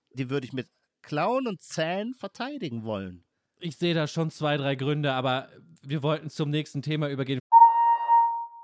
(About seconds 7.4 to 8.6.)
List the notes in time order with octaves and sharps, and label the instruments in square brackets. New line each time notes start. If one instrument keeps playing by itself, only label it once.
[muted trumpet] A#5